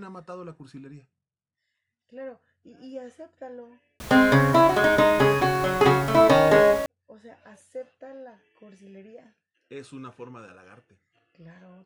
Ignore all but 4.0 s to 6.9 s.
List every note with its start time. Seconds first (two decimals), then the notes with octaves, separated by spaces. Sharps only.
4.11 G#3 C4
4.32 C#3
4.54 C#3 E4
4.69 F#4
4.76 G#3
4.84 D#4
4.98 G#3 D#4
5.20 C#3 G#4
5.41 C#3 F#4
5.64 F#3
5.81 G#4
5.85 C#3 F#4
6.08 A3
6.14 E4
6.29 D#3 C#4
6.51 G#3 C#4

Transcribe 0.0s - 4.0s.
ha matado la cursilería? Claro. Y, y acéptalo.